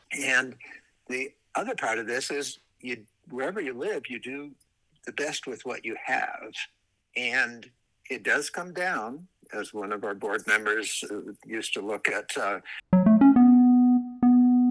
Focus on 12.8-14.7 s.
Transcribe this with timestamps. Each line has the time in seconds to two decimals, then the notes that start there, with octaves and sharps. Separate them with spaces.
12.93 F#3
13.06 A3
13.21 C#4
13.36 B3
14.23 B3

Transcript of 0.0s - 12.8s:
and the other part of this is you wherever you live, you do the best with what you have, and it does come down as one of our board members used to look at uh,